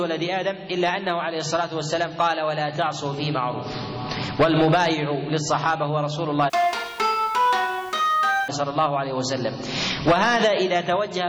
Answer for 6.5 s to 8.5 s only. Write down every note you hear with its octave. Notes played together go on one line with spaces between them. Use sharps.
F4
A#4
A4
B4
F#4
D#5
G5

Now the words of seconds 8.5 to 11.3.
صلى الله عليه وسلم. وهذا إذا توجه